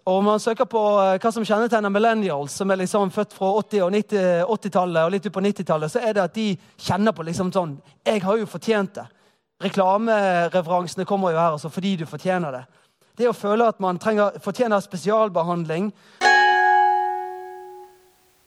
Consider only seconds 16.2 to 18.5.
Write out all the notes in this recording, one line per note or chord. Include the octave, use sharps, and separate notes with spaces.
F#4 F#5 G#5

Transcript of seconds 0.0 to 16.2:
og Om man søker på eh, hva som kjennetegner millennials, som er liksom født fra 80- og 80-tallet og litt ut på 90-tallet, så er det at de kjenner på liksom sånn 'Jeg har jo fortjent det'. Reklamereferansene kommer jo her altså fordi du fortjener det. Det å føle at man trenger, fortjener spesialbehandling,